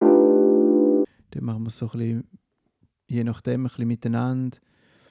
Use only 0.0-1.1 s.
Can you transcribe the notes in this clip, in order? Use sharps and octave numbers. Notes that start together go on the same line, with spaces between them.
A3 D4 D#4 F4 G4 B4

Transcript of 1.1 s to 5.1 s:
Dann machen wir so ein bisschen, je nachdem, ein bisschen miteinander.